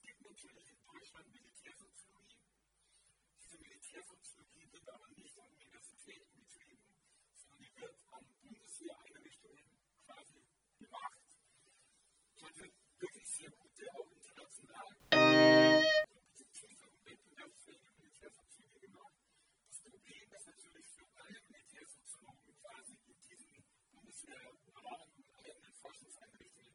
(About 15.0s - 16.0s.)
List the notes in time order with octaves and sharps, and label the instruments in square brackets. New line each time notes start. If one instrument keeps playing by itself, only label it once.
[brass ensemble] C3 D#3 D#4 [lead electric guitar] D#5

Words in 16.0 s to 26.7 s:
kompetitive und wettbewerbsfähige Militärsoziologie gemacht. Das Problem ist natürlich für alle Militärsoziologen quasi in diesen Bundeswehrnahen und eigenen Forschungseinrichtungen